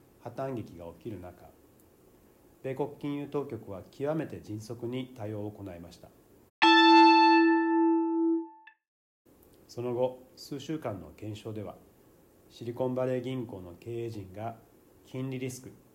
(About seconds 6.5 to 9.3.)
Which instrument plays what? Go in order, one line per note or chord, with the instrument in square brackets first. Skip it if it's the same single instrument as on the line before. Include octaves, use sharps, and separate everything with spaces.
[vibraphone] E4 [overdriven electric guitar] A5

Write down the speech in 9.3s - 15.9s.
その後数週間の検証ではシリコンバレー銀行の経営陣が金利リスク